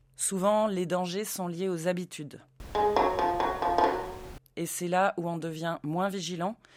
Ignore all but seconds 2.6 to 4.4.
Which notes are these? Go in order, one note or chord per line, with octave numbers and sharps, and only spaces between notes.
G#3
F#3
F3
F#3
F3
F3
F#3